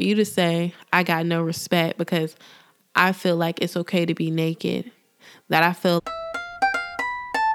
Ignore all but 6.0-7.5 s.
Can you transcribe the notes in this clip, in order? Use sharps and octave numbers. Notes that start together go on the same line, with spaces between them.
E5
F5
G5
F5
B5
A5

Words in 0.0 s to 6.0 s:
you to say I got no respect because I feel like it's okay to be naked. That I feel